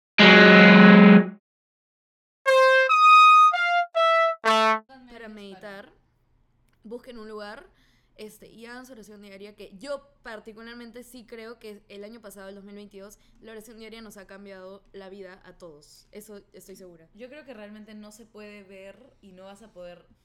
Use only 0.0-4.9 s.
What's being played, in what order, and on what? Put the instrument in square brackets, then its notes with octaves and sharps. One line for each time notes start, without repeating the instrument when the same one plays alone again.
[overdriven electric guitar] F#3 G#3
[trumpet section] C5
D#6
F5
E5
A3